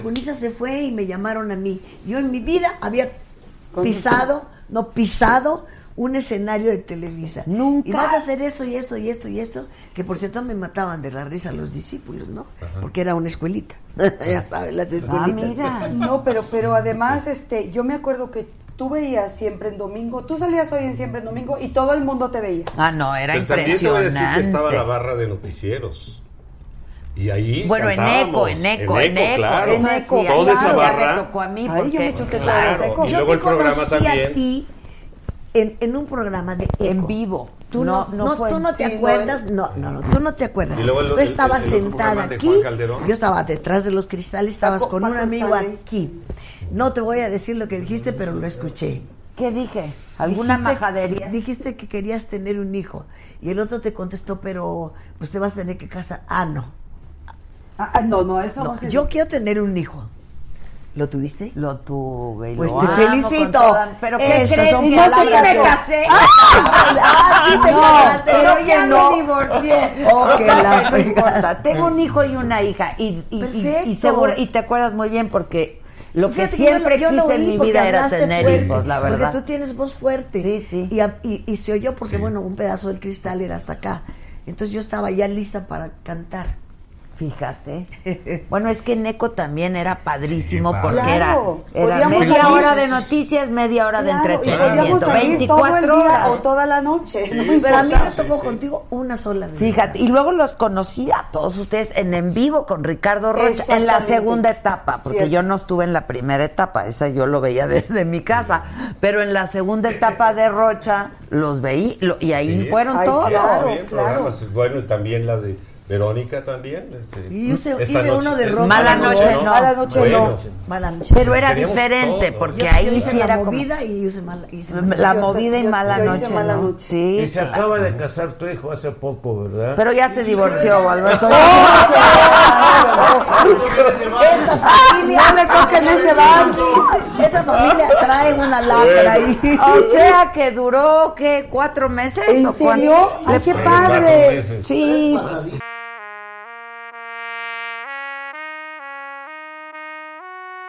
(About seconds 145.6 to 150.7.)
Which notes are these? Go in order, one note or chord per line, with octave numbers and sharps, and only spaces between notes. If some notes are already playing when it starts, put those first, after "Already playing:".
Already playing: A#3
G#3
A#3
A#3
C#4
D#4
C#4
D#4
D#4
F#4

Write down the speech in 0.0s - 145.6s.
Julisa se fue y me llamaron a mí. Yo en mi vida había pisado, no pisado un escenario de Televisa. Nunca. Y vas a hacer esto y esto y esto y esto, que por cierto me mataban de la risa los discípulos, ¿no? Porque era una escuelita. ya sabes, las Ah, escuelitas. mira. No, pero, pero además, este, yo me acuerdo que tú veías siempre en domingo, tú salías hoy en siempre en domingo y todo el mundo te veía. Ah, no, era Pero también te voy a decir impresionante. que estaba la barra de noticieros. Y ahí Bueno, en eco, en eco, en eco. claro. En eco, Toda esa claro, ya barra. me tocó a mí Ay, yo me chuté todas Claro, las ecos. y Yo luego te el programa conocí también. a ti en, en un programa de eco. en vivo. Tú no, no, fue- tú no te sí, no, acuerdas, no, no, no, tú no te acuerdas. Y luego el- tú el- estabas el sentada aquí, yo estaba detrás de los cristales, estabas con un amigo aquí. No te voy a decir lo que dijiste, pero lo escuché. ¿Qué dije? ¿Alguna Dijiste- majadería? Dijiste que querías tener un hijo y el otro te contestó, pero pues te vas a tener que casar. Ah, no. Ah, ah, no, no, eso no, No, yo dice. quiero tener un hijo. ¿Lo tuviste? Lo tuve. Pues lo te felicito. toda- Pero ¿qué Esas crees? son palabras sí me casé. Ah, sí te No, casaste, pero no ya no. me divorcié. Oh, que la No importa. Tengo un hijo y una hija. Y, y, y- Perfecto. y seguro, y te acuerdas muy bien porque lo que Fíjate que siempre yo yo quise en mi vida era tener fuerte, hijos, la verdad. Porque tú tienes voz fuerte. Sí, sí. Y, y, y se oyó porque, bueno, un pedazo del cristal era hasta acá. Entonces yo estaba ya lista para cantar. Fíjate. Bueno, es que Neco también era padrísimo Sí, porque claro. era, era media salir. hora de noticias, media hora de Claro, y entretenimiento. todo el 24 día horas. o toda la noche. no Pero a mí me tocó contigo una sola vez. Fíjate, y luego los conocí a todos ustedes en en vivo con Ricardo Rocha en la segunda etapa, porque Cierto. yo no estuve en la primera etapa, esa yo lo veía desde mi casa, pero en la segunda etapa de Rocha los veí lo- y ahí Sí. fueron Ay, todos. claro. Programas, bueno, y también la de Verónica también. este, Y hice- hice noche- uno de rock. Mala noche no. Mala noche Bueno, no. Mala noche. Pero era diferente, todo. porque Yo- ahí yo hice sí la era como movida y yo hice mala, hice mala la Yo- movida y mala yo hice noche, mala ¿no? noche. Sí, Y se claro. acaba de casar tu hijo hace poco, ¿verdad? Pero ya se divorció, Alberto. Esta familia. No le toquen ese vals. Esa familia trae una lacra ahí. O sea que duró, ¿qué? ¿Cuatro meses? ¿En o cuánto? serio? ¡Ay, qué padre! Sí,